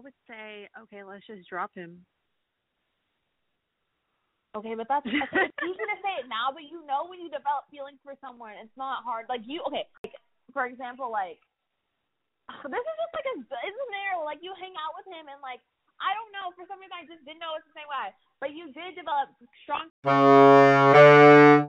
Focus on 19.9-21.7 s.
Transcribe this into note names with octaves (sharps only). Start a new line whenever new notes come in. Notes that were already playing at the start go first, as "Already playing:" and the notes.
C#3
D3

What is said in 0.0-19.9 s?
would say, okay, let's just drop him. Okay, but that's okay, it's easy to say it now, but you know when you develop feelings for someone, it's not hard. Like you, okay, like for example, like this is just like a it's a scenario. Like you hang out with him and like I don't know for some reason I just didn't know it's the same way, but you did develop strong